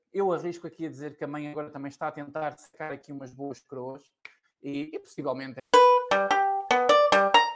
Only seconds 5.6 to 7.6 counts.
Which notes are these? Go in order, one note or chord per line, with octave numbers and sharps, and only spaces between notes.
B4
G3
G4
B3
D5
G3
A#5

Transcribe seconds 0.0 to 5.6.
eu arrisco aqui a dizer que a mãe agora também está a tentar secar aqui umas boas coroas e, e possivelmente